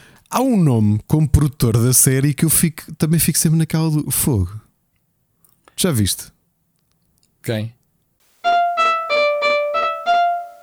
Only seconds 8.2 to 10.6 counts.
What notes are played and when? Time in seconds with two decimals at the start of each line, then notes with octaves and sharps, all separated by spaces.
8.44 F5
8.77 E5
9.10 D5
9.42 D5
9.74 E5
10.06 F5